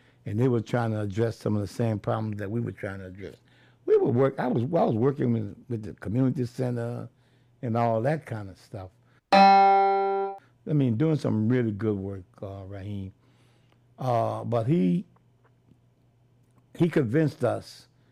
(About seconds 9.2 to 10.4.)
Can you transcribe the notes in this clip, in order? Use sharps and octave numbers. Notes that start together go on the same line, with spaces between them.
G3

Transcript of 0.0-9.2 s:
and they were trying to address some of the same problems that we were trying to address. We were work. I was I was working with, with the community center and all that kind of stuff.